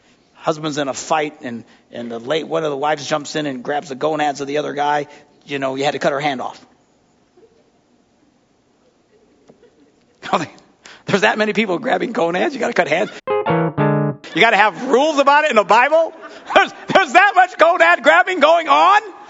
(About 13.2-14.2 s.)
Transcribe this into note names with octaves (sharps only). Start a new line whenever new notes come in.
G#4 C5
E3 A#4 C#5 F5 A5
D3 G#3 A5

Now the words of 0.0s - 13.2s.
husband's in a fight and and the late one of the wives jumps in and grabs the gonads of the other guy, you know, you had to cut her hand off. There's that many people grabbing gonads. You got to cut hands.